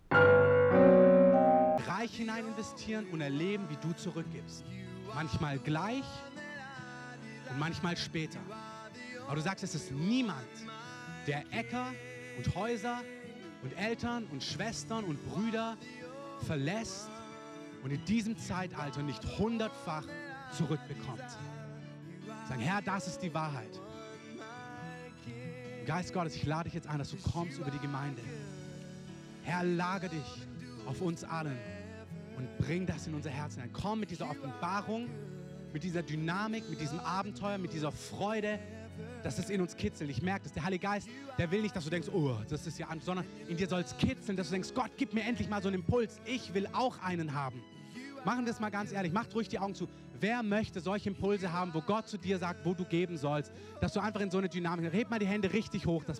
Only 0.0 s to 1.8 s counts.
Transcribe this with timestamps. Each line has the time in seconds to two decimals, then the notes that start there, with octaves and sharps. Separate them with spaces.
0.11 G1 B4 F6
0.71 B2 F#3 C4 C#5 D5
1.33 D#5 G5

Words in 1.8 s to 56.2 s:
Reich hinein investieren und erleben, wie du zurückgibst. Manchmal gleich und manchmal später. Aber du sagst, es ist niemand, der Äcker und Häuser und Eltern und Schwestern und Brüder verlässt und in diesem Zeitalter nicht hundertfach zurückbekommt. Sagen, Herr, das ist die Wahrheit. Geist Gottes, ich lade dich jetzt ein, dass du kommst über die Gemeinde. Herr, lage dich auf uns allen und bring das in unser Herz hinein. Komm mit dieser Offenbarung, mit dieser Dynamik, mit diesem Abenteuer, mit dieser Freude, dass es in uns kitzelt. Ich merke dass Der Heilige Geist, der will nicht, dass du denkst, oh, das ist ja an, sondern in dir soll es kitzeln, dass du denkst, Gott, gib mir endlich mal so einen Impuls. Ich will auch einen haben. Machen wir das mal ganz ehrlich. Macht ruhig die Augen zu. Wer möchte solche Impulse haben, wo Gott zu dir sagt, wo du geben sollst, dass du einfach in so eine Dynamik, hebt mal die Hände richtig hoch, dass